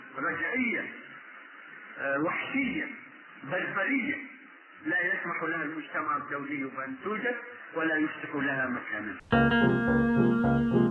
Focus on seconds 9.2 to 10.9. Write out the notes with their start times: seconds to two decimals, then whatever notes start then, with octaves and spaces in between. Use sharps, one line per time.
9.32 C#2 A#3
9.51 A#3
9.61 C3 F3 G#3
9.69 A#3
9.88 C#2
10.16 C3 F3 G#3
10.44 C#2
10.71 C3 F3 G#3